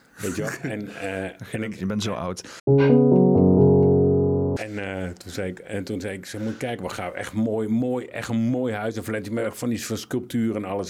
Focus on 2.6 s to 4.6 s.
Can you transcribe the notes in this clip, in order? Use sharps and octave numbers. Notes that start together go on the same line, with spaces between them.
C#3
B3
F#3
F#2
C#3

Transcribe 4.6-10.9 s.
en, eh, toen zei ik, en toen zei ik, ze moet kijken, we gaan echt mooi, mooi, echt een mooi huis in Valencia met van die van sculptuur en alles.